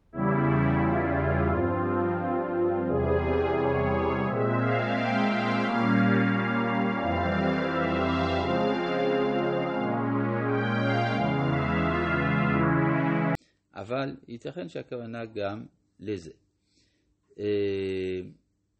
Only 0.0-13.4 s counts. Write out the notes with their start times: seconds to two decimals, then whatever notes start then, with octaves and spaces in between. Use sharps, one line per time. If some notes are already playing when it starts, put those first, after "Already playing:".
0.12 E2 C#3 G3 E4
0.81 F4
1.50 G2 F3 C4
2.88 E2 C3 G3 G#4
3.57 C#5
4.26 A#2 G#3 C4 E5
4.60 F5
4.95 G5
5.29 F5
5.64 A#2 G3 A#3 C#4
7.01 F2 E3 G3 C4 F5
7.70 E5
8.05 F5
8.39 C#3 F3 G#3 C4 F5
9.77 A#2 G#3 C#4
10.46 G5
10.80 F5
11.15 E2 C#3 E3 G#3 F5
11.49 E5
11.84 F4
12.52 C#3 E3 G#3 C#4 E4